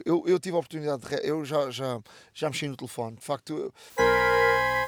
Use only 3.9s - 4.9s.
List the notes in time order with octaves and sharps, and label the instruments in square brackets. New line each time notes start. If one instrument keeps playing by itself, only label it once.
[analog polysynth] B1 B6 [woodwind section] A#4 [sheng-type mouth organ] C5 G#5 B5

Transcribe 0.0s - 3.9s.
Eu, eu tive a oportunidade de. Eu já, já, já mexi no telefone, de facto, eu,